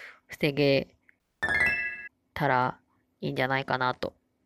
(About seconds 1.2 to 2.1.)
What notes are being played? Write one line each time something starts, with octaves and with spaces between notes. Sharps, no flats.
A6
G#6
C7
B6
E7